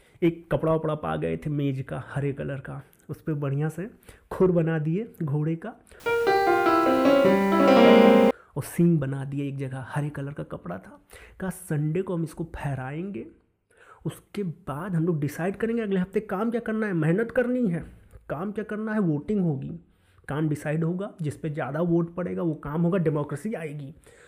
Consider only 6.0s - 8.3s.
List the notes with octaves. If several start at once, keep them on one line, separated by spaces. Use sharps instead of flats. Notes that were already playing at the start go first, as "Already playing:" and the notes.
A#4
G4
F4
E4
C4
C#4
G3
E4
C#4
C4
A#3
G#3
C4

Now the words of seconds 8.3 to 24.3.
और सींग बना दिए एक जगह, हरे कलर का कपड़ा था। कहा संडे को हम इसको फहराएँगे, उसके बाद हम लोग डिसाइड करेंगे अगले हफ़्ते काम क्या करना है, मेहनत करनी है। काम क्या करना है वोटिंग होगी। काम डिसाइड होगा, जिस पे ज़्यादा वोट पड़ेगा, वो काम होगा डेमोक्रेसी आएगी।